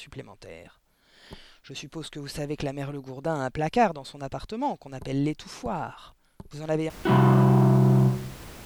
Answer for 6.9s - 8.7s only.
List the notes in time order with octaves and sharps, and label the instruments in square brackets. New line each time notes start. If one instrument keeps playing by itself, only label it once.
[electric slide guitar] C3 G3 E4 F#4